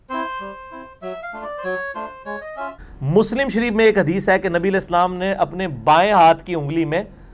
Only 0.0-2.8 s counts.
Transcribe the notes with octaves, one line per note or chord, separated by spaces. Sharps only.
C4 E4 C5
G3
C4 E4
F#3 E5
F5
A3 D4 F4
D5
C5
F#3 C#5
A3 D4 F4 C5
G#3 C#5
D#5
C#4 F4 E5